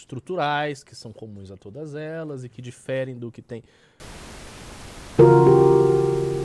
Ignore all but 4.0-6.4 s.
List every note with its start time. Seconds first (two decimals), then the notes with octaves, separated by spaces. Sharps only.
5.18 C#3 E3 F4 F#4 A#4
5.47 G4